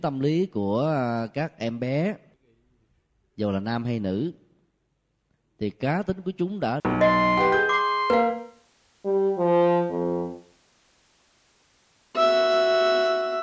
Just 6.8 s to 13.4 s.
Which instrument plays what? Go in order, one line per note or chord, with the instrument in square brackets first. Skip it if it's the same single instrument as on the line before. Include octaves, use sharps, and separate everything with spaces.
[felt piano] B1
[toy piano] D#5 [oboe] C6
[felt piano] G4 B4 G5 [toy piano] F#5
[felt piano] G#4 G6
[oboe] C6 [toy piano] D6
[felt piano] A#3 [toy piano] B4 F5
[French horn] G3
F3
F2
[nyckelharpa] F#4 E5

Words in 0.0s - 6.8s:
tâm lý của à, các em bé dù là nam hay nữ thì cá tính của chúng đã